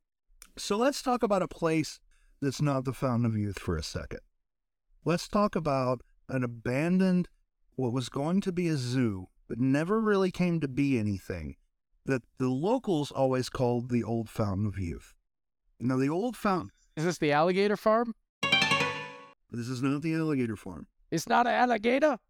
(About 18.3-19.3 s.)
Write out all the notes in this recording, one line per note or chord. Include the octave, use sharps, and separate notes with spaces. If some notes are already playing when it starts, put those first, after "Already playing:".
C#5
G5
A5
C#5
B4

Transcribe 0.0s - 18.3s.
So let's talk about a place that's not the Fountain of Youth for a second. Let's talk about an abandoned, what was going to be a zoo, but never really came to be anything, that the locals always called the Old Fountain of Youth. Now, the Old Fountain, Is this the alligator farm?